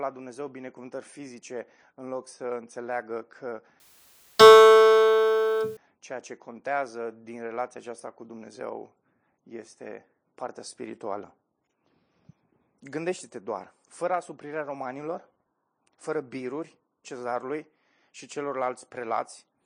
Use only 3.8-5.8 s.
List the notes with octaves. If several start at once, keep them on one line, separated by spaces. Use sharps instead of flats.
A3